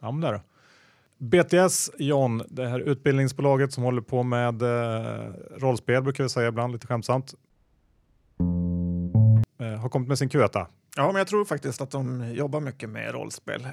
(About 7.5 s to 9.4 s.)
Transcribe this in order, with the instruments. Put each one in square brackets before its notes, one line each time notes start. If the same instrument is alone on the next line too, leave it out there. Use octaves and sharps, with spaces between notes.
[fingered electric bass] F2
[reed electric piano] A2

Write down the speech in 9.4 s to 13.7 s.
eh, har kommit med sin Q1. Ja, men jag tror faktiskt att de jobbar mycket med rollspel.